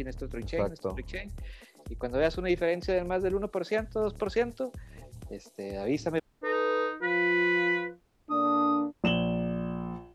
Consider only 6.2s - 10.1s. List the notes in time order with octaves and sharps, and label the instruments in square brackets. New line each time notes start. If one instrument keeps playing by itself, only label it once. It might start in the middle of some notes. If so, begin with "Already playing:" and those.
[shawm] D#4 [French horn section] A4 B4
[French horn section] F3 F4 [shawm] B4
[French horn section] D3 A#3 D4 [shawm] D#6
[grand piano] A#1 E7 F#7 G7